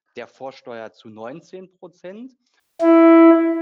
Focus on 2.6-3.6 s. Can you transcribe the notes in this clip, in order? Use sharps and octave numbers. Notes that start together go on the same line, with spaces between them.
E4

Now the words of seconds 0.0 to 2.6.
der Vorsteuer zu 19 Prozent